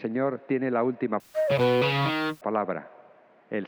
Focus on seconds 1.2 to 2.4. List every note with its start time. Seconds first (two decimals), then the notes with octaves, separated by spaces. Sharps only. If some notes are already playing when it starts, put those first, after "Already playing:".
1.35 D#5
1.48 C#3 C#5
1.59 B2 B4
1.82 C#3
2.06 D#3